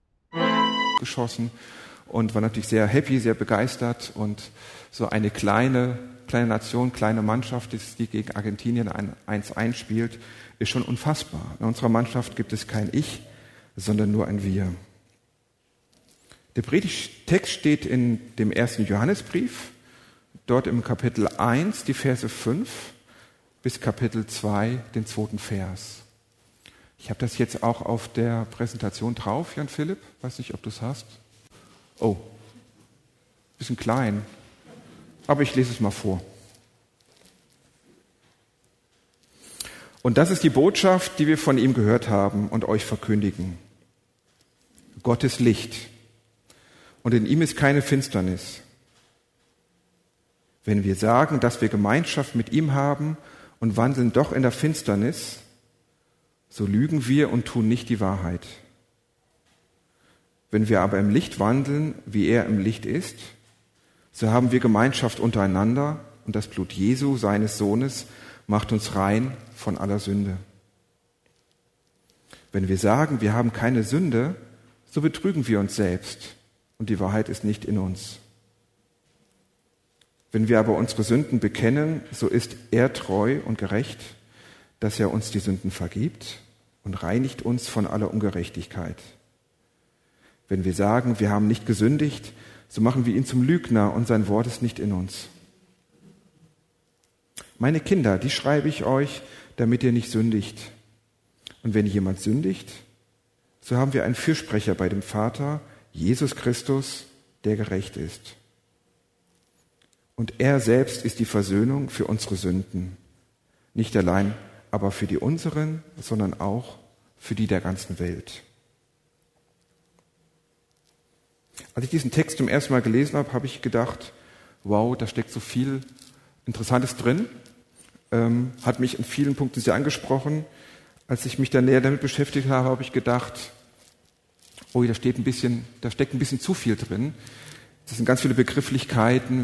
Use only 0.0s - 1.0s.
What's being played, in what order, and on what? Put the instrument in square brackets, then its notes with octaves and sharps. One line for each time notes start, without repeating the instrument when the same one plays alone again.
[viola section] E3 A3 C4 B5